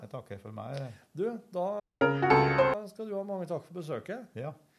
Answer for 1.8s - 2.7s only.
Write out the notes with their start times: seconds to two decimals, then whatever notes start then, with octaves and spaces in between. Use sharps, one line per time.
2.01 C#3 A#4
2.22 F#4
2.30 C#2 A4
2.58 C5